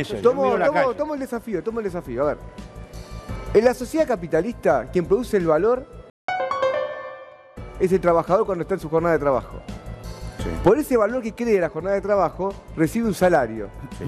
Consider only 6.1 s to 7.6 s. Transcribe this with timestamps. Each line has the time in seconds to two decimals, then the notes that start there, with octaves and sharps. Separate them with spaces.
6.28 F#5
6.40 C5
6.51 C#6
6.62 C5
6.74 D5